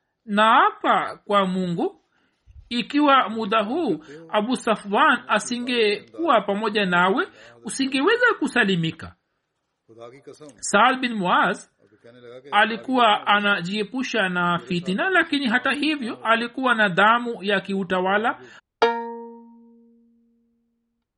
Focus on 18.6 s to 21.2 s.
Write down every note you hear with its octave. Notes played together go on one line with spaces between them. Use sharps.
A#3 A#4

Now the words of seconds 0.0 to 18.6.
naapa kwa mungu. Ikiwa muda huu abu safwan asingekuwa pamoja nawe usingeweza kusalimika. Saal bin muaz alikuwa anajiepusha na fitina lakini hata hivyo alikuwa na damu ya kiutawala